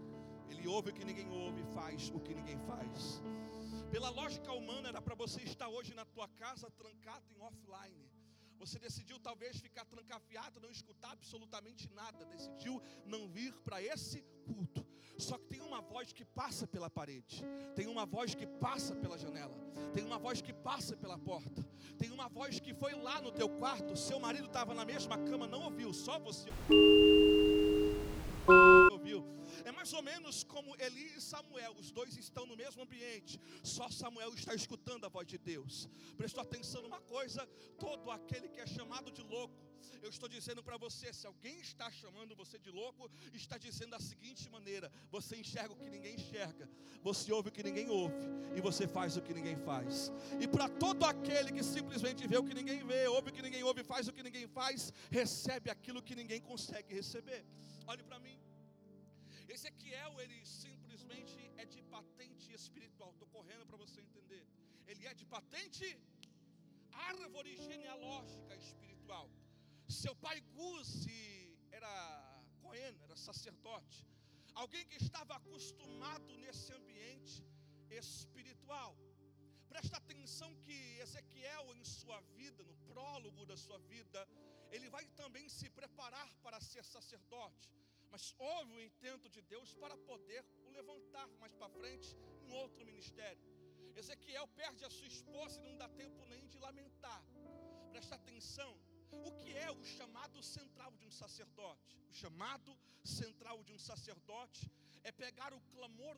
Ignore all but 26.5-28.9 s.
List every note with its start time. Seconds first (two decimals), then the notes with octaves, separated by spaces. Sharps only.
26.69 D#4 G#4 F7
28.48 F#3 C6 F6 E7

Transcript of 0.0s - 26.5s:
Ele ouve o que ninguém ouve, faz o que ninguém faz. Pela lógica humana, era para você estar hoje na tua casa trancado em offline. Você decidiu talvez ficar trancafiado, não escutar absolutamente nada. Decidiu não vir para esse culto. Só que tem uma voz que passa pela parede, tem uma voz que passa pela janela, tem uma voz que passa pela porta, tem uma voz que foi lá no teu quarto. Seu marido estava na mesma cama, não ouviu, só você